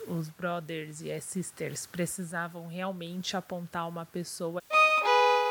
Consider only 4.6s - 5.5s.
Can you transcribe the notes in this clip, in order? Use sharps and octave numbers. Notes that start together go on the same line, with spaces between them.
D#5 D#6
G#4 B4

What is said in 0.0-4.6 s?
os brothers e as sisters precisavam realmente apontar uma pessoa